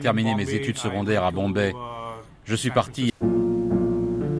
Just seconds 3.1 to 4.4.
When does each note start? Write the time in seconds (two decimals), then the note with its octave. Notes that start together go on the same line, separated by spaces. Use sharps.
3.21 B1 A#2 F3 F4
3.70 B1 A#2 F3
4.21 D3 F3